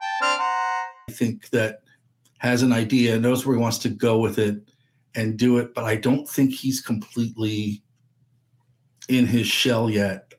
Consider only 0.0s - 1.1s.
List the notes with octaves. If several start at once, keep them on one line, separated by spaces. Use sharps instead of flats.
G5 A5
C4 D4 F6
C5 F#5 A#5